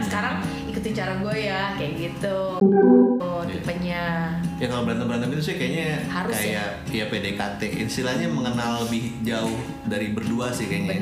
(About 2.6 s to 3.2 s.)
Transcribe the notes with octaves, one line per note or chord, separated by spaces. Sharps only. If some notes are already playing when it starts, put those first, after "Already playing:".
G3
G4
B3